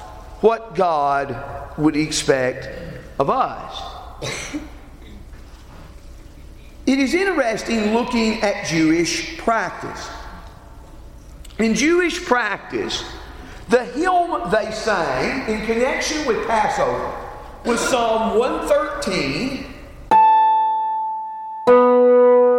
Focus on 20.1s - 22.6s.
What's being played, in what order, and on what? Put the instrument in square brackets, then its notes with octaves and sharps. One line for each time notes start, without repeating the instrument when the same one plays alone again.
[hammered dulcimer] A5
B3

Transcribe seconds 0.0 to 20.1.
what God would expect of us? It is interesting looking at Jewish practice. In Jewish practice, the hymn they sang in connection with Passover was Psalm 113